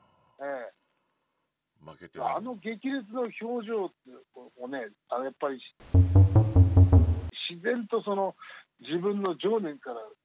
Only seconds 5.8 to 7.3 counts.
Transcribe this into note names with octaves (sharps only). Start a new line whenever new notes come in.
F#2
G2
A2
F#2
F#2
F#2
E2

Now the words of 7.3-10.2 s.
自然とその自分の情念から